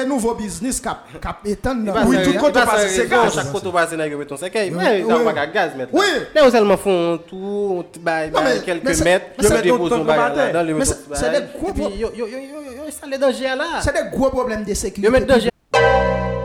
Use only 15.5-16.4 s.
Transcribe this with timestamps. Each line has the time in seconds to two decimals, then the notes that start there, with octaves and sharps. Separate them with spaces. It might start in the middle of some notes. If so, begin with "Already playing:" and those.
15.74 B1 A#4 C5 C#5 D#5 G5 B5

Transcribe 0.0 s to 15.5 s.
nouvo biznis kap etan nan. Oui, tout koto pase se gaz. Chak koto pase nan yon beton se kèy. Mè, yon wak a gaz mèt. Oui. Lè ou selman fon tou, bay, bay, kelke mèt. Yon mèt yon ton bagay. Mè se dek kwa pou? ça les dangers là. C'est des gros problèmes de sécurité. Ils mettent danger